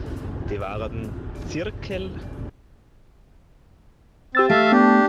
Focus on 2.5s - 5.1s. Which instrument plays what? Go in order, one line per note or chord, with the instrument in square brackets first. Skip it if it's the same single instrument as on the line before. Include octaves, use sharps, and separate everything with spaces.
[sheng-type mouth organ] C4 [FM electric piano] G4 E6 A6
[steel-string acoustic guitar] A3 [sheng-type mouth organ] E5 F5
[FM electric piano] B3 [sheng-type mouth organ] D4 G4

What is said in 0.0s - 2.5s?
Die waren Zirkel,